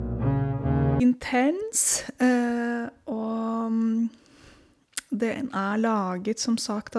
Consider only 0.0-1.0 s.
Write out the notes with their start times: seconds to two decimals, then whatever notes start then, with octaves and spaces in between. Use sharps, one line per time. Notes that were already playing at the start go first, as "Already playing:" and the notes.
Already playing: B1 A#2
0.19 C#3
0.60 D#2 C#3